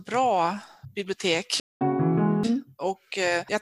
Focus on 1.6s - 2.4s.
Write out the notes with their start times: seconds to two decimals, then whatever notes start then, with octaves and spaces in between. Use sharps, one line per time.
1.81 C#3 F#4
1.99 E3
2.17 G#3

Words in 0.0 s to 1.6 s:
bra bibliotek.